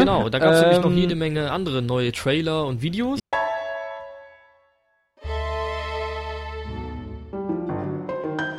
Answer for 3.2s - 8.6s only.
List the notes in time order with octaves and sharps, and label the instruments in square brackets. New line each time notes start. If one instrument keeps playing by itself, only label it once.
[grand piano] C#5 E5 A5 B5 G#6
[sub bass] D2 [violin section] A4 [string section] D#5 E5 C6
[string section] B1 G#2
[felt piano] G3
F3
G1
F#3
C5
D#3
G6